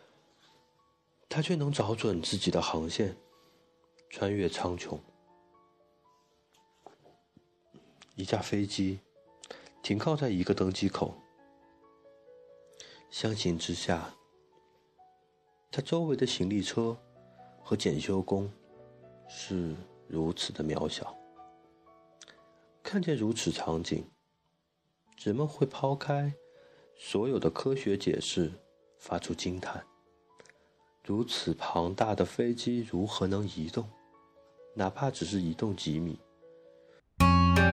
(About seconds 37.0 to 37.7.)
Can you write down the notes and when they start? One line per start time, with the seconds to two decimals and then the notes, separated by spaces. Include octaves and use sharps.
37.20 F2 C#4
37.56 G3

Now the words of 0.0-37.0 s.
他却能找准自己的航线，穿越苍穹。一架飞机停靠在一个登机口，相形之下，它周围的行李车和检修工是如此的渺小。看见如此场景，人们会抛开所有的科学解释，发出惊叹。如此庞大的飞机如何能移动？哪怕只是移动几米？